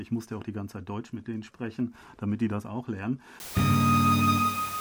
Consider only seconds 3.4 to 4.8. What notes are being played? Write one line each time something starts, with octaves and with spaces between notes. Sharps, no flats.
G2 C#3 A#3 D#6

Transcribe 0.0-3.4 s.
Ich musste auch die ganze Zeit Deutsch mit denen sprechen, damit die das auch lernen.